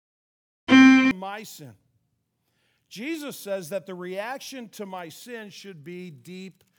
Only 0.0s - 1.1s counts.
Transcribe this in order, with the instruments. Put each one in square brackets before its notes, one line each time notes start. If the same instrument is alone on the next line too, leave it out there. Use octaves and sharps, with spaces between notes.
[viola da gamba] C4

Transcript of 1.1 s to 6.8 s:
my sin? Jesus says that the reaction to my sin should be deep